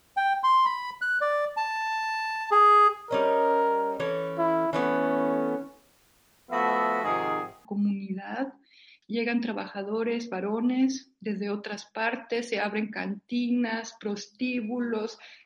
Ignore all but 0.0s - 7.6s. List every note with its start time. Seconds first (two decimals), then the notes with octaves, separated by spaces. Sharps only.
0.17 G5
0.43 C6
0.65 B5
1.02 F#6
1.21 D5
1.57 A5
2.51 G#4
3.11 G3 C#4 A#4 D#5
4.00 E3 C#4 A4
4.38 E4
4.73 E3 A3 B3 C#4
6.51 F3 A3 B3 F#4 E5
7.04 G#2 C3 D#3 F3 G#4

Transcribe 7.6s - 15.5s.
comunidad, llegan trabajadores varones desde otras partes, se abren cantinas, prostíbulos,